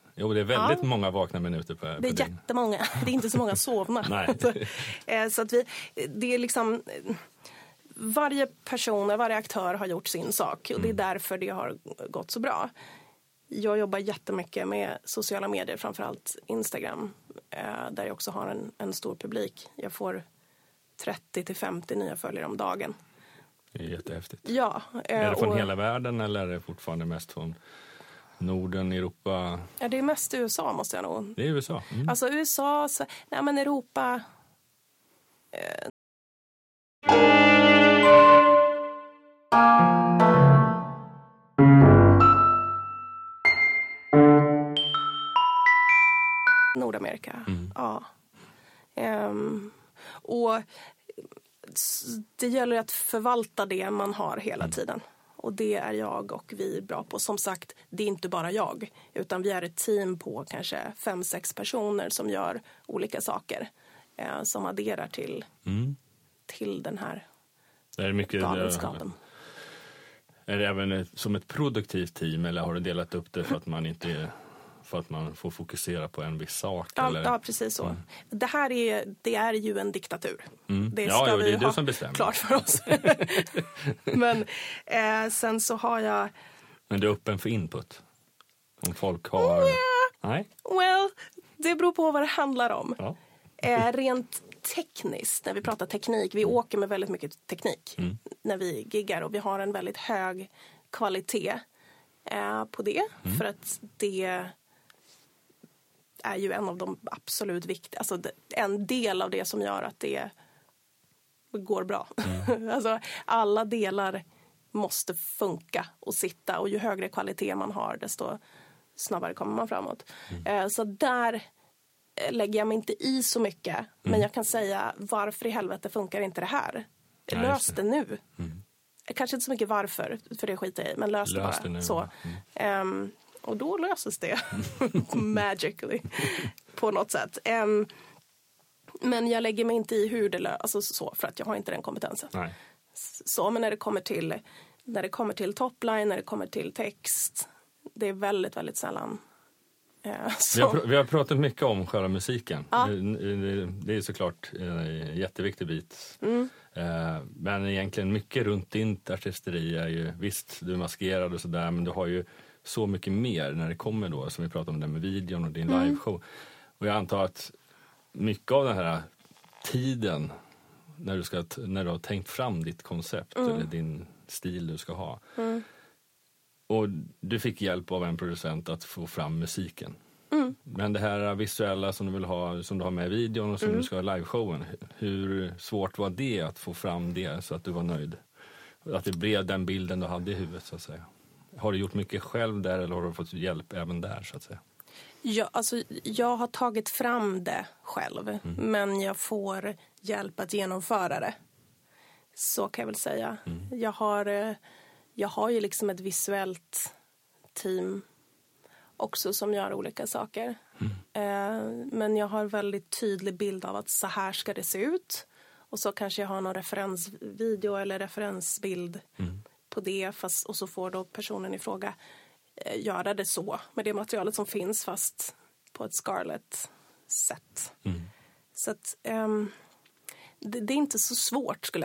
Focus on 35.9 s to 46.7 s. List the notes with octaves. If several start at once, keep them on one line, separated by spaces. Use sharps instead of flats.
G#2 D4 A#4 G#5
D5 C6
A#3 G#5 D6 F6
F3
A3 B4 A5
C2 C#3
C#3
G1
E6
C7
D3
G7
E6
B5
B6
D7
F#6